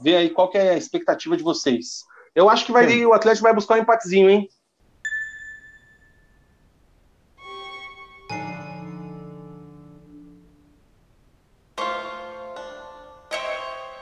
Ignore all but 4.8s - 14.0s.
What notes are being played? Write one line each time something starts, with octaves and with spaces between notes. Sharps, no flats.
A6
G4 C#6
D3 F3 D4 D#4 G#5 B5 C7
A3 F4 C5 F5 C#6
D4
C5 C#5 D#5 E5 G5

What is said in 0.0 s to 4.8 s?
ver aí qual é a expectativa de vocês. Eu acho que vai, o Atlético vai buscar um empatezinho, hein?